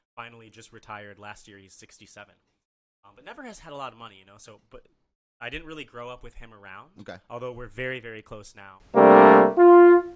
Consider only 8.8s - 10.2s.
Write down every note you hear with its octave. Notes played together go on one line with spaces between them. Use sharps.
C3 G3 A3 A#3 D4
F4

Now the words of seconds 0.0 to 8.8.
finally just retired last year. He's 67, um, but never has had a lot of money, you know. So, but I didn't really grow up with him around. Okay. Although we're very, very close now.